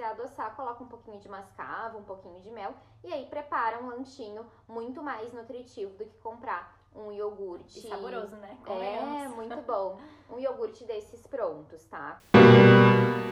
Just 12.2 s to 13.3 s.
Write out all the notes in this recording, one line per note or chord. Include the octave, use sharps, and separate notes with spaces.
B2 G3 A#3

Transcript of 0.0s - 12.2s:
adoçar, coloca um pouquinho de mascavo, um pouquinho de mel, e aí prepara um lanchinho muito mais nutritivo do que comprar um iogurte. E saboroso, né? É, muito bom. Um iogurte desses prontos, tá?